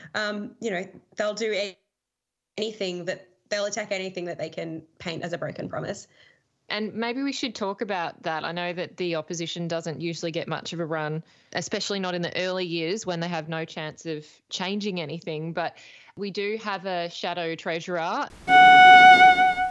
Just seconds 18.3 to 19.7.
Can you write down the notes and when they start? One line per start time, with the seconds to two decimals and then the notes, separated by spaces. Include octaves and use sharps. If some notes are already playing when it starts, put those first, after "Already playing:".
18.50 F#5